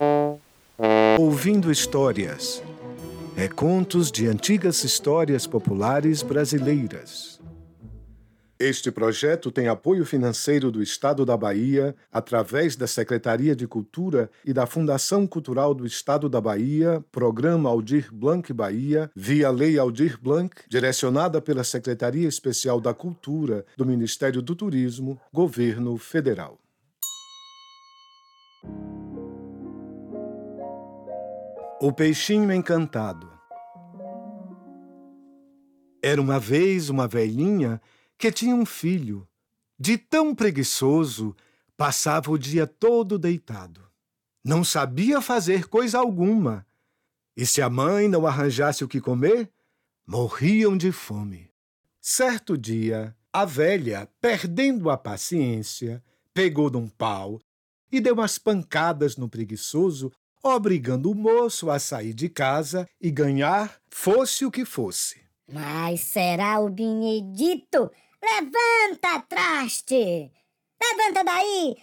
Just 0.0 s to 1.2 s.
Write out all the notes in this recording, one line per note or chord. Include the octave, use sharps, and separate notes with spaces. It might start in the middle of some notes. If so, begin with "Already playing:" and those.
Already playing: D3
A2